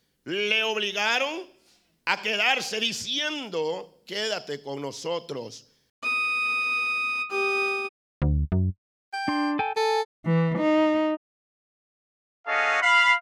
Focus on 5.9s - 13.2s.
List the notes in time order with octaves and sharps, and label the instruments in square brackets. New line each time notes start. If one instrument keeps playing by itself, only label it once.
[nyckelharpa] D#6
G4 D#6
[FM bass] D2
F#2
[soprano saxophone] G5
[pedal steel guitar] D4 C6
A4 G5 G#5
[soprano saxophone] A4 [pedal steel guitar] G#5
[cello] E3
D#4
[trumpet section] C#4 F#4 G#4 A4 D#5 F5
F5 B5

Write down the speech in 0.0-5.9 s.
le obligaron a quedarse diciendo, quédate con nosotros,